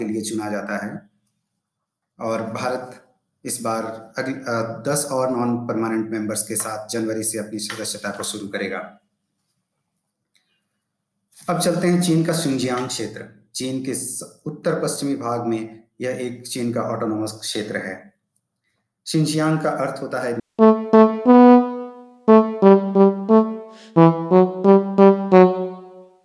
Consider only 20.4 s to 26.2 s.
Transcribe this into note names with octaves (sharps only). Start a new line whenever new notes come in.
A3
A3
B3
A3
G3
G3
A3
E3
F#3
G3
G3
F#3